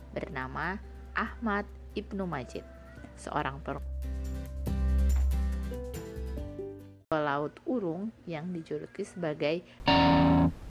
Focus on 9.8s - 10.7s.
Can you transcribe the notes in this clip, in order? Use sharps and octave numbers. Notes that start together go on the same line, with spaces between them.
E2 C#4 D5 F#5 A#5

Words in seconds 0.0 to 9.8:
bernama Ahmad Ibnu Majid, seorang pelaut urung yang dijuluki sebagai